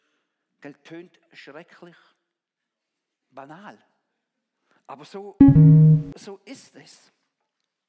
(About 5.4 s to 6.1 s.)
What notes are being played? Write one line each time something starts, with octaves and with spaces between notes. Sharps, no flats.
C#4
C#3
D#3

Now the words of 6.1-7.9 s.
so ist es.